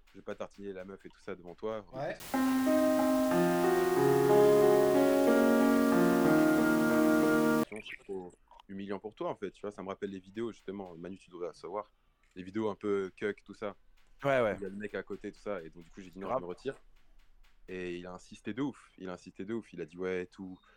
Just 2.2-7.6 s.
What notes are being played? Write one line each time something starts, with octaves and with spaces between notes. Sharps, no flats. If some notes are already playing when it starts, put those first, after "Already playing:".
C4
D#4
C4
F3
F#4
C#3
G#3
F#4
C#4
A#3
C#4
F3
D#3
A#3
D#3
A#3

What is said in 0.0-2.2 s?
je vais pas tartiner la meuf et tout ça devant toi. Ouais.